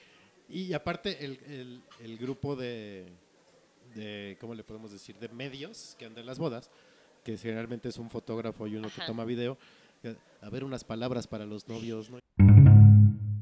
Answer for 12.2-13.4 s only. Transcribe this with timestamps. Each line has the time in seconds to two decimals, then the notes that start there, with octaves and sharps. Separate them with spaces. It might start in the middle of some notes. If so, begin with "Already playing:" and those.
12.39 G2
12.48 G#2
12.57 C#3
12.66 G#2